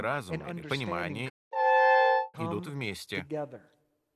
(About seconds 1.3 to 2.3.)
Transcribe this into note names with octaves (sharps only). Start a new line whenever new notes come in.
A#4 C5 G5 A5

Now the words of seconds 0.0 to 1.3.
разум или понимание